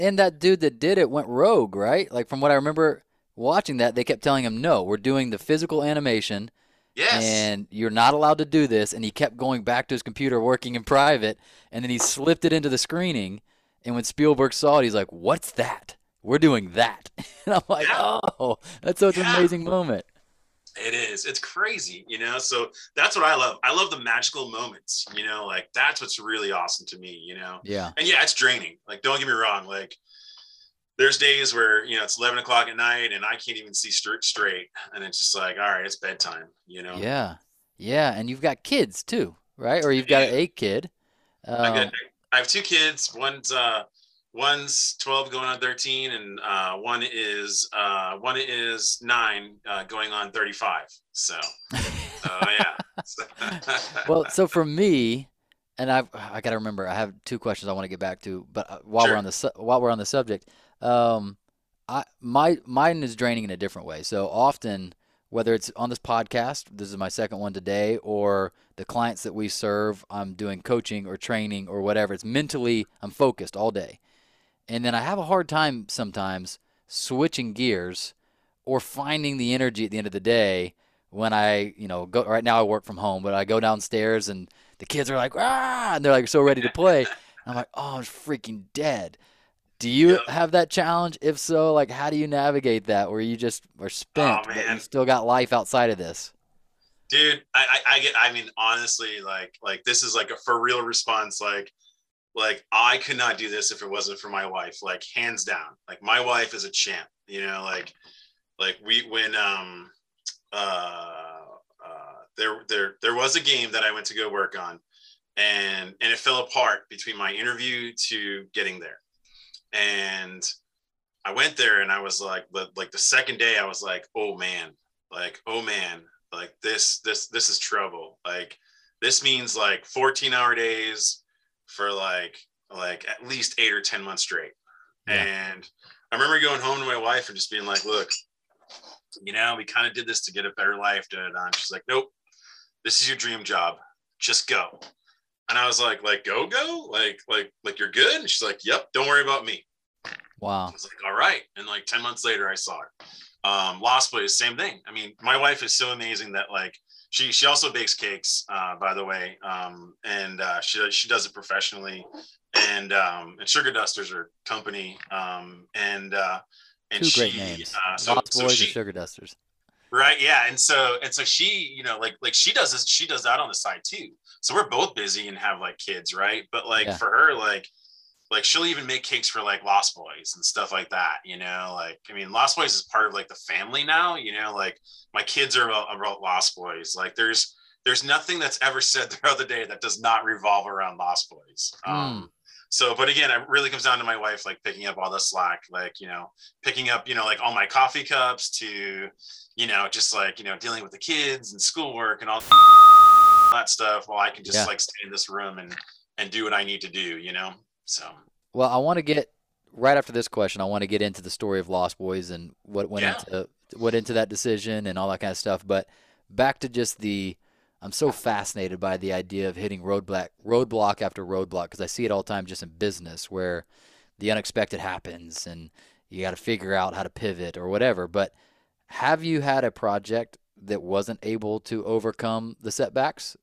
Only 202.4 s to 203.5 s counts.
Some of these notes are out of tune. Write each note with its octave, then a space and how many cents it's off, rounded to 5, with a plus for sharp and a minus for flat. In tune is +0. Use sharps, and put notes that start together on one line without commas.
D#6 +5